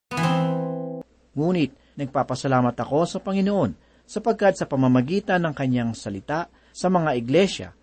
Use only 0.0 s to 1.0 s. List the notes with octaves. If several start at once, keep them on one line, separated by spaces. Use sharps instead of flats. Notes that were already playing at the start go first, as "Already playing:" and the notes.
B3
E3
C4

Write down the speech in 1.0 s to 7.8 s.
Ngunit nagpapasalamat ako sa Panginoon sapagkat sa pamamagitan ng kanyang salita sa mga iglesia